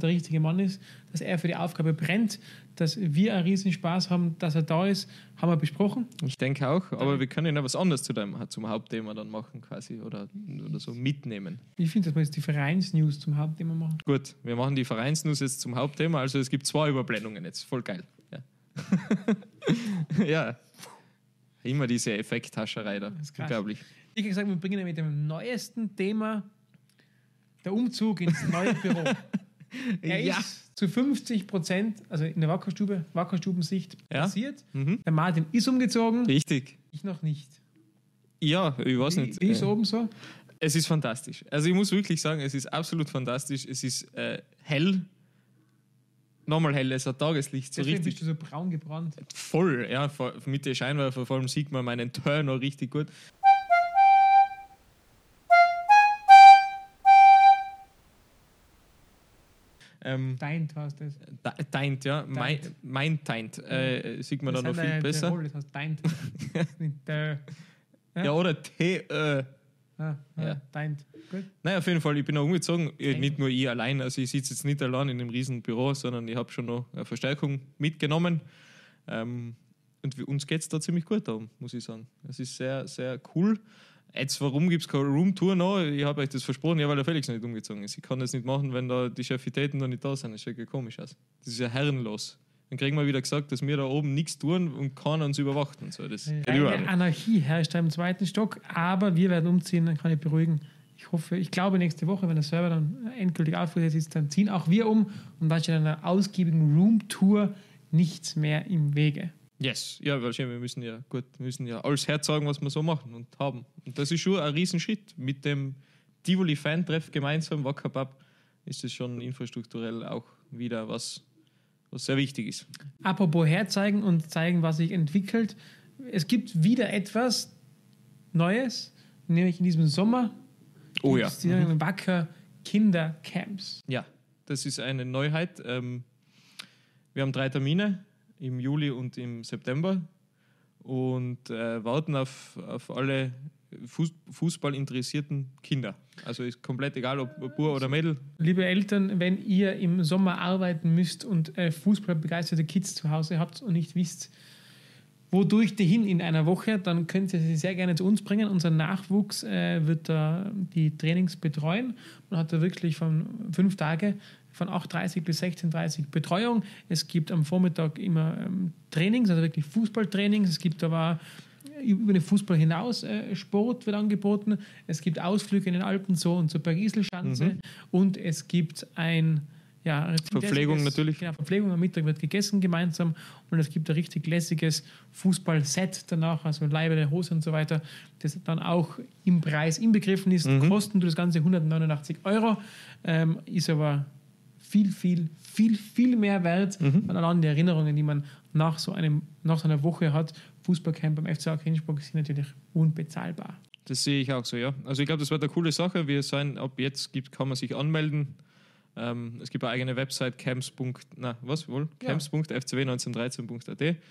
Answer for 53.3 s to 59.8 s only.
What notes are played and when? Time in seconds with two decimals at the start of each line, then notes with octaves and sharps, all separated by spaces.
53.44 G5
53.70 F5
53.95 G5
55.50 F5
55.89 G#5
56.28 G5
57.05 G5